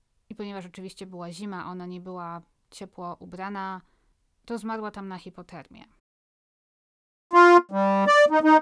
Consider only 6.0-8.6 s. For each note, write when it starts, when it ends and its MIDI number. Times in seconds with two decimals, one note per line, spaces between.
7.33 7.57 65
7.71 8.05 55
8.07 8.25 74
8.30 8.39 63
8.43 8.57 63